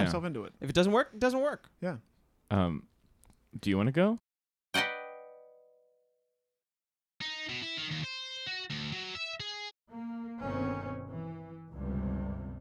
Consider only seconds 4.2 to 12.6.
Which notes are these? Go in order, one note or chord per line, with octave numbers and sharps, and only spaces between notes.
B4 D5 D#5 F#5 G5
D#4
B2
E4
D#3
D#2
C5
F#4
D2
F#3
E5
G#4
A#3
G1 B2 D#3 C4 C#4
E3
G1 C#2 G2 C3 G3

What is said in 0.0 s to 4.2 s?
yourself into it. If it doesn't work, it doesn't work. Yeah. Um, do you want to go?